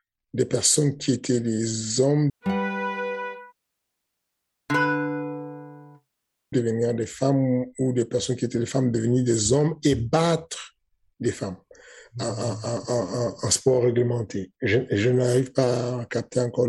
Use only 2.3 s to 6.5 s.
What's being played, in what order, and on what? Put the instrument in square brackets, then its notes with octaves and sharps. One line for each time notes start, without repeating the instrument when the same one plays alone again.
[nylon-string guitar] G3 F#5 [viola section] B4
[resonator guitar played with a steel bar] D3 B4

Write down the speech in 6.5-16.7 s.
devenir des femmes ou des personnes qui étaient des femmes devenir des hommes et battre des femmes en, en, en, en sport réglementé. Je, je n'arrive pas à capter encore